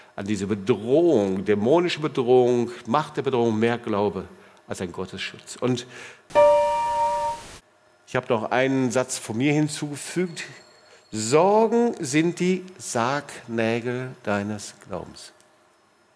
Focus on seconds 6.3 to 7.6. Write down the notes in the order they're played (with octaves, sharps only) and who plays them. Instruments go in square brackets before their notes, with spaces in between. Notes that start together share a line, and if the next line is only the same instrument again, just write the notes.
[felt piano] D5 [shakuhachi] A#5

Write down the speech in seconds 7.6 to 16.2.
ich habe noch einen Satz von mir hinzugefügt. Sorgen sind die Sargnägel deines Glaubens.